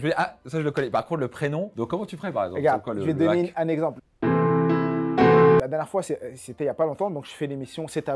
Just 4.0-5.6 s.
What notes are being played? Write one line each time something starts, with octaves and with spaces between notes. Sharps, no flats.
C3 E3 A3 C4 E4
E4
C3 E3 A3 C4 E4 F#4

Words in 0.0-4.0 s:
Je vais ah, ça, je le connais. Par contre, le prénom, donc comment tu ferais, par exemple? Regarde, je vais te donner un exemple.